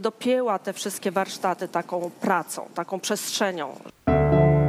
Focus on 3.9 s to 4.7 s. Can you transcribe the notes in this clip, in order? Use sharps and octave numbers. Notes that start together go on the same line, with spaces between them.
D2 E5
D3 F3 E5